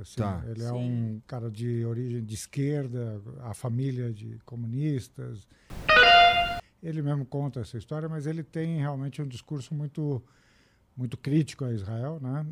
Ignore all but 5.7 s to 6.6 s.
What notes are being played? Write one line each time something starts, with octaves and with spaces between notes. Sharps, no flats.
D#5
B4
F5